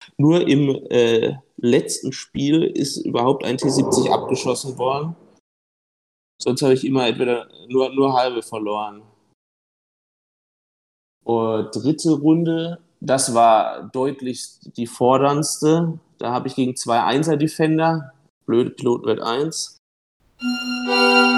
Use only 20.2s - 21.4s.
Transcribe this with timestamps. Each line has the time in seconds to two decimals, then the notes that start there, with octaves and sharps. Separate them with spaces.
20.42 B3 F6
20.88 G4 B4 F#5 F6